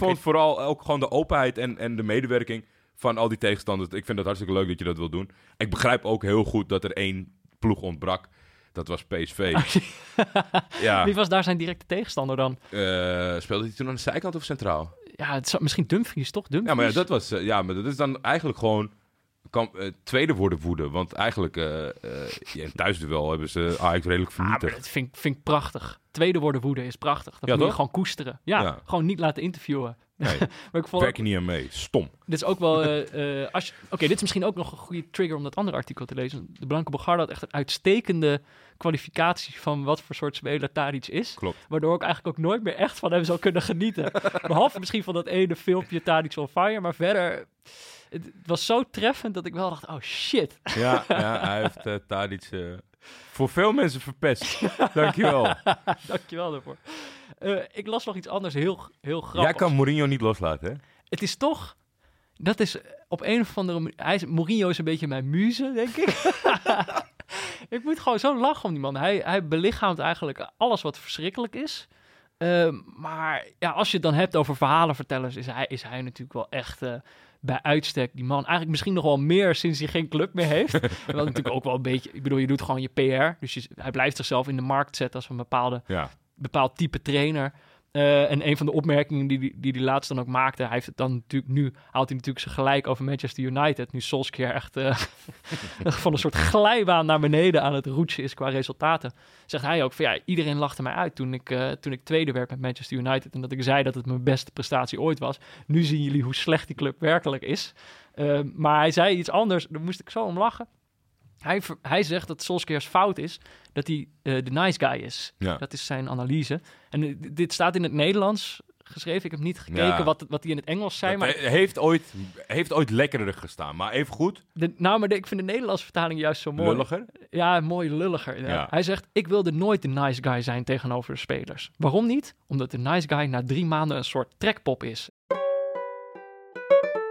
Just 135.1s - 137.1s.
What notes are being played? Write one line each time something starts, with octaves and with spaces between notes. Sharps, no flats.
C5
G4 C#5
B4
G4
B4
C#5
D5
A4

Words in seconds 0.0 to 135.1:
vond vooral ook gewoon de openheid en, en de medewerking van al die tegenstanders. Ik vind het hartstikke leuk dat je dat wil doen. Ik begrijp ook heel goed dat er één ploeg ontbrak. Dat was PSV. ja. Wie was daar zijn directe tegenstander dan? Speelde hij toen aan de zijkant of centraal? Ja, het zou, misschien Dumfries, toch? Dumfries? Ja, maar ja, dat was. ja, maar dat is dan eigenlijk gewoon. Kan, eh, tweede worden woede. Want eigenlijk. ja, in thuisduel hebben ze Ajax redelijk Ah, maar vernietigd. dat vind, ik- vind ik prachtig. Tweede worden woede is prachtig. Dat Ja, moet je gewoon koesteren. Ja, Ja. gewoon niet laten interviewen. Nee, Maar ik vond werk je niet aan mee. Stom. Dit is ook wel. als je- Oké, dit is misschien ook nog een goede trigger om dat andere artikel te lezen. De Blanke Bogarde had echt een uitstekende kwalificatie van wat voor soort speler Tadic is. Klopt. Waardoor ik eigenlijk ook nooit meer echt van hem zou kunnen genieten. Behalve misschien van dat ene filmpje Tadic on fire. Maar verder, het, was zo treffend dat ik wel dacht, oh shit. Ja, ja hij heeft uh, Tadic eh, voor veel mensen verpest. Dankjewel. Dankjewel daarvoor. Eh, ik las nog iets anders heel, heel grappig. Jij kan Mourinho niet loslaten, hè? Het is toch... Dat is op een of andere manier... Hij is, Mourinho is een beetje mijn muze, denk ik. ik moet gewoon zo lachen om die man. Hij, hij belichaamt eigenlijk alles wat verschrikkelijk is. Eh, maar ja, als je het dan hebt over verhalenvertellers... is hij, is hij natuurlijk wel echt... eh, bij uitstek die man. Eigenlijk misschien nog wel meer sinds hij geen club meer heeft. Wat natuurlijk ook wel een beetje... Ik bedoel, je doet gewoon je PR. Dus je, hij blijft zichzelf in de markt zetten als een bepaalde Ja. bepaald type trainer. Eh, en een van de opmerkingen die, die, die laatst dan ook maakte, hij heeft het dan natuurlijk nu, haalt hij natuurlijk zijn gelijk over Manchester United. Nu Solskjaer echt eh, van een soort glijbaan naar beneden aan het roetsen is qua resultaten. Zegt hij ook van ja, iedereen lachte mij uit toen ik, eh, toen ik tweede werd met Manchester United. En dat ik zei dat het mijn beste prestatie ooit was. Nu zien jullie hoe slecht die club werkelijk is. Maar hij zei iets anders, daar moest ik zo om lachen. Hij, hij zegt dat Solskjaer's fout is dat hij eh, de nice guy is. Ja. Dat is zijn analyse. En eh, dit staat in het Nederlands geschreven. Ik heb niet gekeken Ja. wat, wat hij in het Engels zei. Dat Maar, he- heeft, ooit, heeft ooit lekkerder gestaan. Maar even goed, de, nou, maar de- ik vind de Nederlandse vertaling juist zo mooi. lulliger. Ja, mooi lulliger. Ja. Hij zegt, ik wilde nooit de nice guy zijn tegenover de spelers. Waarom niet? Omdat de nice guy na drie maanden een soort trekpop is.